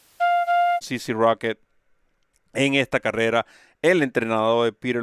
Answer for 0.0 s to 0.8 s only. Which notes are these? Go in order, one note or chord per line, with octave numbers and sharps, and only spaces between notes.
F5
F5